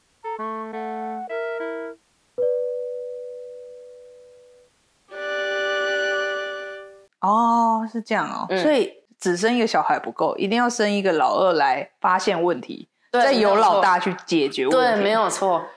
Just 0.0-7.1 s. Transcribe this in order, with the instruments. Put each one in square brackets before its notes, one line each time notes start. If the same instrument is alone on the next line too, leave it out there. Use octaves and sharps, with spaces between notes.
[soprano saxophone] A4 [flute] A#5
[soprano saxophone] A3 [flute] C#6
[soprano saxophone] A3 [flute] F#5
[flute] A#4 [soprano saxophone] E5
[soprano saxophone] E4
[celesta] B4 D5
[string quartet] G4 D5 F#6